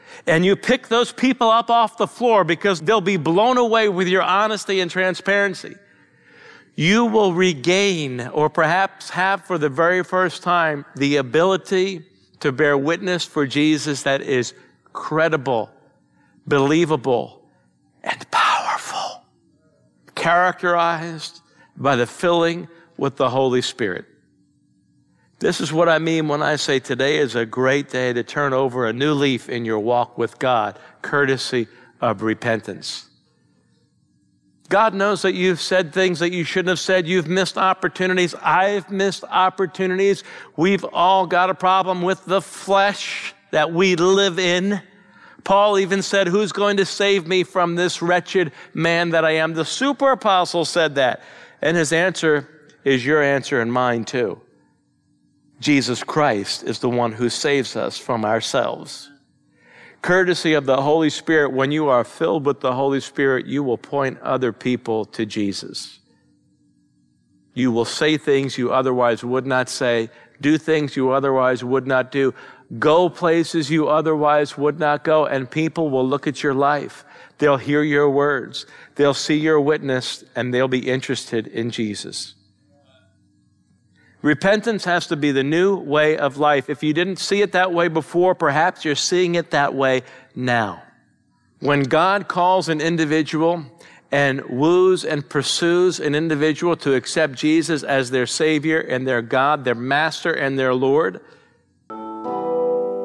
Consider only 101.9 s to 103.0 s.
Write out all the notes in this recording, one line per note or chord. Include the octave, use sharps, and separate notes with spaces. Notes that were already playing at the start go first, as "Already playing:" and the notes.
Already playing: A2 A4
E3 G3 B3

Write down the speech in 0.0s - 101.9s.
and you pick those people up off the floor because they'll be blown away with your honesty and transparency. You will regain or perhaps have for the very first time the ability to bear witness for Jesus that is credible, believable, and powerful, characterized by the filling with the Holy Spirit. This is what I mean when I say today is a great day to turn over a new leaf in your walk with God, courtesy of repentance. God knows that you've said things that you shouldn't have said. You've missed opportunities. I've missed opportunities. We've all got a problem with the flesh that we live in. Paul even said, Who's going to save me from this wretched man that I am? The super apostle said that. And his answer is your answer and mine too. Jesus Christ is the one who saves us from ourselves. Courtesy of the Holy Spirit, when you are filled with the Holy Spirit, you will point other people to Jesus. You will say things you otherwise would not say, do things you otherwise would not do, go places you otherwise would not go, and people will look at your life. They'll hear your words. They'll see your witness, and they'll be interested in Jesus. Repentance has to be the new way of life. If you didn't see it that way before, perhaps you're seeing it that way now. When God calls an individual and woos and pursues an individual to accept Jesus as their Savior and their God, their Master and their Lord,